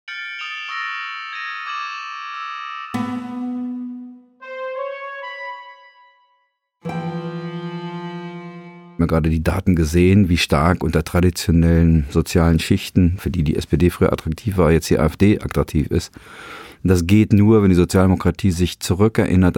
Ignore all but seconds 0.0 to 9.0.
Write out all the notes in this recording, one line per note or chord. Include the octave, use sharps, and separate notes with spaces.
F6 G6 A6 C#7 D7 F#7
D#6 A6 D7 E7 F7 G7
C#6 D#6 E6 A6 A#6 D7
G#6 A#6 D#7
D6 D#6 G#6 E7 F#7
E6
B3
C5
C#5
B5
E3 F3 G5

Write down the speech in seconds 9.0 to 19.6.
ja gerade die Daten gesehen, wie stark unter traditionellen sozialen Schichten, für die die SPD früher attraktiv war, jetzt die AfD attraktiv ist. Das geht nur, wenn die Sozialdemokratie sich zurückerinnert